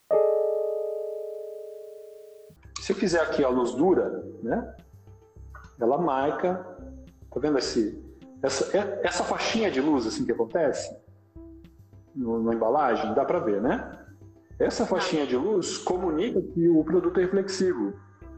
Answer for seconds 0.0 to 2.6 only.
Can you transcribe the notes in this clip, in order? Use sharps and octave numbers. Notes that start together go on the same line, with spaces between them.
G#4 A4 D5 D#5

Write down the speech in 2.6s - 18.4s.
Se eu fizer aqui a luz dura, né? Ela marca. Tá vendo esse, essa, é, essa faixinha de luz assim que acontece no, na embalagem? Dá para ver, né? Essa faixinha de luz comunica que o produto é reflexivo.